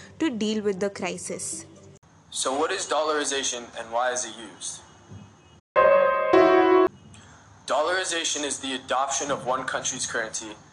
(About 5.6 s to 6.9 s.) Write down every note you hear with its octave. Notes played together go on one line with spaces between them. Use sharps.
C5 C#5 D#5
E4 F#4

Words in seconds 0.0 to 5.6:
to deal with the crisis. So, what is dollarization and why is it used?